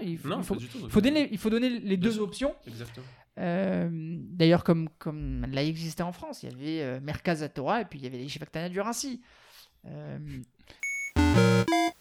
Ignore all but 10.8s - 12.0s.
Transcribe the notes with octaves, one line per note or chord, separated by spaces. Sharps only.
C#7
E2 D4
A#2 F#3 A#4
E4 F5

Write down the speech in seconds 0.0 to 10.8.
Il faut, Non, il faut, pas du tout. il faut donner, il faut donner les deux sûr. options. Exactement. Euh, D'ailleurs, comme, comme l'a existé en France, il y avait euh, Merkaz à Torah et puis il y avait les Ktanot du Rassi. Euh,